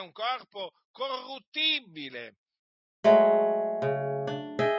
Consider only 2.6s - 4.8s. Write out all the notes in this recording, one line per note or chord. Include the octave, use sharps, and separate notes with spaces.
F#3 G#3 A3
C#3
D4
G#4 D#5 E5 G5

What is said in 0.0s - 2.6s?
un corpo corruttibile